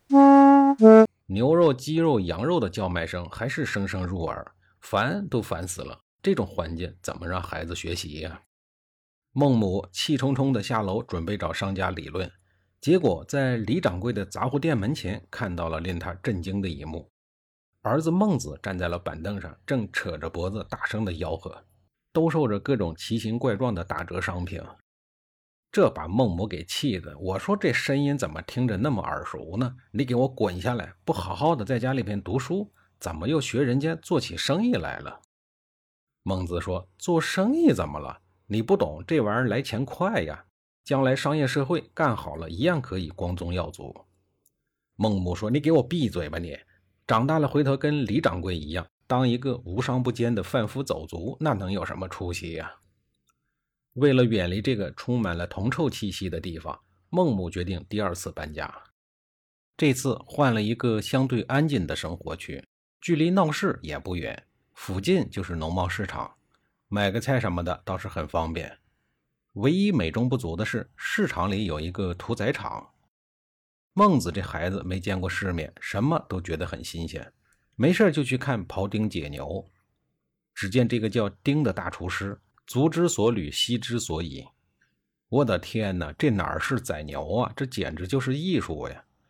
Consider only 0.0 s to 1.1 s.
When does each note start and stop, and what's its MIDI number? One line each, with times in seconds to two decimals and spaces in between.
0.11 0.71 61
0.80 1.01 57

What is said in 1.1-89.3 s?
牛肉、鸡肉、羊肉的叫卖声还是声声入耳，烦都烦死了。这种环境怎么让孩子学习呀？孟母气冲冲地下楼，准备找商家理论，结果在李掌柜的杂货店门前看到了令他震惊的一幕。儿子孟子站在了板凳上，正扯着脖子大声的吆喝，兜售着各种奇形怪状的打折商品。这把孟母给气的，我说这声音怎么听着那么耳熟呢？你给我滚下来！不好好的在家里边读书，怎么又学人家做起生意来了？孟子说：“做生意怎么了？你不懂，这玩意儿来钱快呀，将来商业社会干好了，一样可以光宗耀祖。”孟母说：“你给我闭嘴吧你！”长大了，回头跟李掌柜一样，当一个无商不奸的贩夫走卒，那能有什么出息呀？为了远离这个充满了铜臭气息的地方，孟母决定第二次搬家。这次换了一个相对安静的生活区，距离闹市也不远，附近就是农贸市场，买个菜什么的倒是很方便。唯一美中不足的是，市场里有一个屠宰场。孟子这孩子没见过世面，什么都觉得很新鲜，没事就去看庖丁解牛。只见这个叫丁的大厨师，足之所履，膝之所以。我的天哪，这哪是宰牛啊，这简直就是艺术呀！